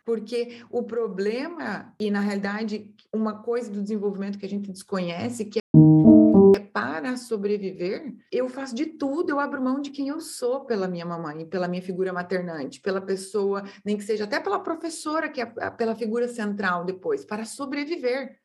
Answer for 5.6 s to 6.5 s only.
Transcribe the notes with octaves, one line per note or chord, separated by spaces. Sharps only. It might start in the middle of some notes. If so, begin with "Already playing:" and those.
D#3
A3 D#4
G3